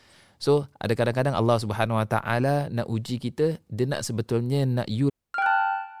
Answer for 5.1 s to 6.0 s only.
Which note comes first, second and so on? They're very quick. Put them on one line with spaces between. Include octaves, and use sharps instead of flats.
F6 G5 F#6 A5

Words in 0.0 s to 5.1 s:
So ada kadang-kadang Allah Subhanahu Wa Taala nak uji kita, dia nak sebetulnya nak you